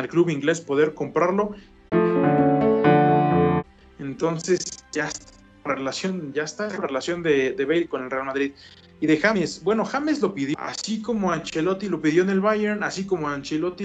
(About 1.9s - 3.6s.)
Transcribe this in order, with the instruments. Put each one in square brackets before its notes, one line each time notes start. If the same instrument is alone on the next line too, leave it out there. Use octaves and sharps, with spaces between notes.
[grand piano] F3 [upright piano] A3
[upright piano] C#4
[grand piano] D3
[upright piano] C#4
A3
[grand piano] D3 [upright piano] F3
[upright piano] A3
F2